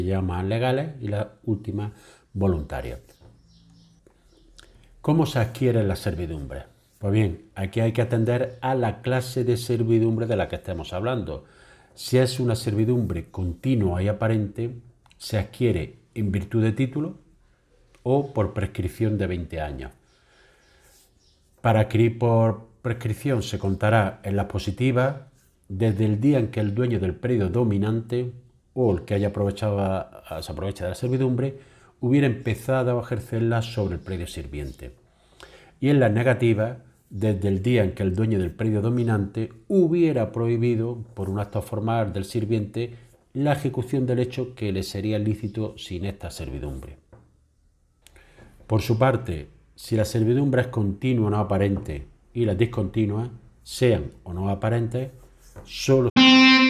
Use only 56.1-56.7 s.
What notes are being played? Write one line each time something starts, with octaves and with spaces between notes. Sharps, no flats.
C4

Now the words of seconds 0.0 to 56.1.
llaman legales y las últimas voluntarias. ¿Cómo se adquiere la servidumbre? Pues bien, aquí hay que atender a la clase de servidumbre de la que estemos hablando. Si es una servidumbre continua y aparente, se adquiere en virtud de título o por prescripción de 20 años. Para adquirir por prescripción se contará en las positivas desde el día en que el dueño del predio dominante o el que haya aprovechado, se aprovecha de la servidumbre, hubiera empezado a ejercerla sobre el predio sirviente. Y en la negativa, desde el día en que el dueño del predio dominante hubiera prohibido, por un acto formal del sirviente, la ejecución del hecho que le sería lícito sin esta servidumbre. Por su parte, si la servidumbre es continua o no aparente y las discontinuas, sean o no aparentes, solo